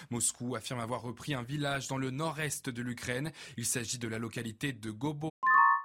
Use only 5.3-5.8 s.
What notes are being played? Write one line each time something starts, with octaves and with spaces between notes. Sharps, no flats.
A#5 C6 C#6 D#6 A6